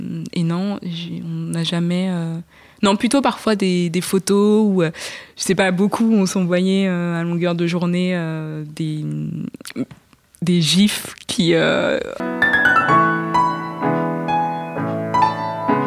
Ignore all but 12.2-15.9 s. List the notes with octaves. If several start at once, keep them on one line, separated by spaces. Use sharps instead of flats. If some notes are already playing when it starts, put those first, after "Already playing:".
Already playing: F#3 B3 E4
A6
G#6
F#6
E6
E3 A3 E4 C#6
B5
E3 G#3 B3 D4
G#5
A2 E3 A3 C#4
B5
A5
C#3 G#3 B3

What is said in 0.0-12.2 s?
et non, on n'a jamais. euh, Non, plutôt parfois des, des photos où, euh, je sais pas, beaucoup on s'envoyait euh, à longueur de journée euh, des des gifs qui, euh,